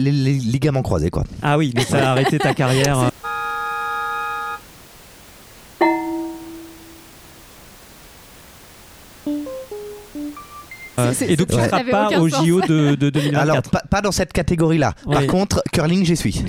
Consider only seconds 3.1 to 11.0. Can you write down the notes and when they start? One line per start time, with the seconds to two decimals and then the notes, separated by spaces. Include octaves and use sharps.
3.24 A#4 G#5 D#6
5.81 D#4 E4 D#5 F#5 A#5
9.27 D4
9.46 C5
9.71 G#4
10.15 D4
10.37 D6
10.71 C7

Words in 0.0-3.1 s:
les- les ligaments croisés quoi. Ah oui, mais ça a arrêté ta carrière.